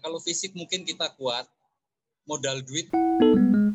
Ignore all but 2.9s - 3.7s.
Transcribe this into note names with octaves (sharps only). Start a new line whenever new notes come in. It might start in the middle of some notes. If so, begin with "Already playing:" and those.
E4 F#5
B3 D#4 A4
G3 G#3 B3
G#3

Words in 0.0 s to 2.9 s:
kalau fisik mungkin kita kuat, modal duit